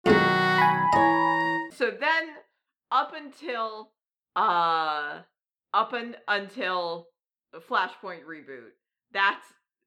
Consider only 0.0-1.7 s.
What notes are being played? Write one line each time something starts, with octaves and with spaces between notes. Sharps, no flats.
F2 B2 D#3 F#3 G#3 F#4
G#5 B5
E3 C#5 D#5 A#5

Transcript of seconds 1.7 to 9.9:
so then up until uh up un- until Flashpoint reboot, that's